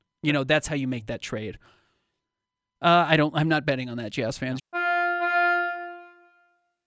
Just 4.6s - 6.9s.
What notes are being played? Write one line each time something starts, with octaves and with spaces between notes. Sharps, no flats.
F4
F4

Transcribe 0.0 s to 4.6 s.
You know, that's how you make that trade. Uh, I don't. I'm not betting on that, Jazz fans.